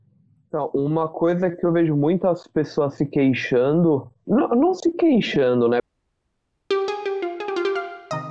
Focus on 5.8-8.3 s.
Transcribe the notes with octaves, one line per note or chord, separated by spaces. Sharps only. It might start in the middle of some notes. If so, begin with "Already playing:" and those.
G4
G#4
G4
F4
G#4
G4
F4
G4
F5
C3 D#3 D#5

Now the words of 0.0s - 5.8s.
Então, uma coisa que eu vejo muitas pessoas se queixando, não, não se queixando, né?